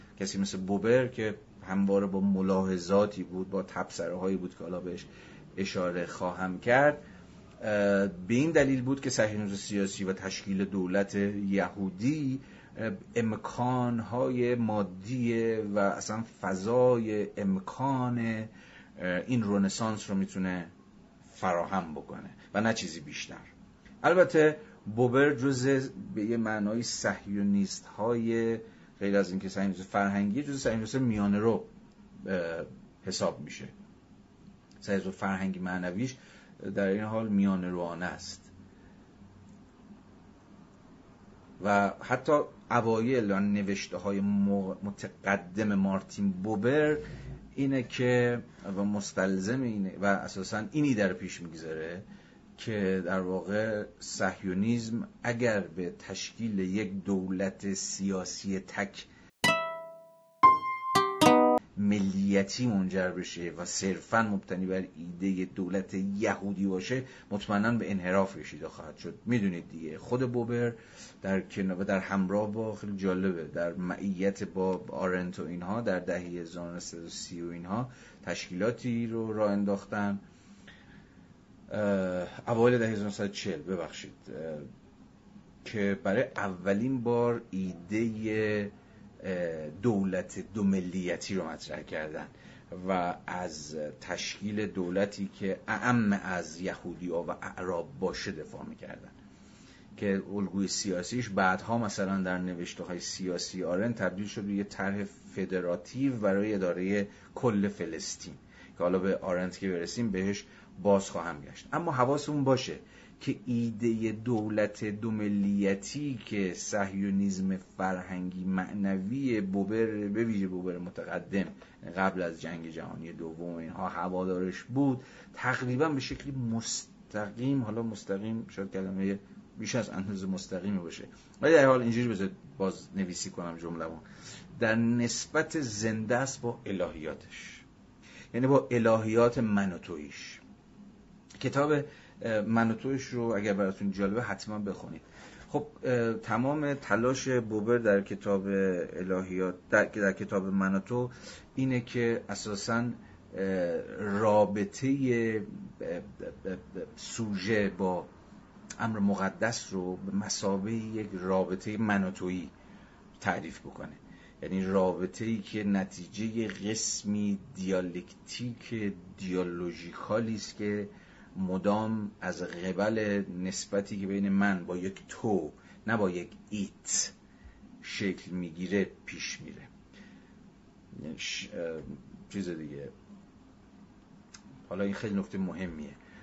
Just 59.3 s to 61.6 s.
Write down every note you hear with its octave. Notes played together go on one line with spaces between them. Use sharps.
E5 B5
C6
G4
B3 D#4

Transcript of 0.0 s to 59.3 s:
کسی مثل بوبر که همواره با ملاحظاتی بود با تبصره هایی بود که حالا بهش اشاره خواهم کرد به این دلیل بود که صهیونیسم سیاسی و تشکیل دولت یهودی امکانهای مادی و اصلا فضای امکان این رونسانس رو می‌تونه فراهم بکنه و نه چیزی بیشتر. البته بوبر جز به یه معنای صهیونیست های غیر از اینکه صهیونیست فرهنگی جز صهیونیست میانه رو حساب میشه. صهیونیست فرهنگی معنویش در این حال میان روانه است. و حتی اوایل نوشته های متقدم مارتین بوبر اینه که و مستلزم اینه و اساسا اینی در پیش می‌گذاره که در واقع سهیونیزم اگر به تشکیل یک دولت سیاسی تک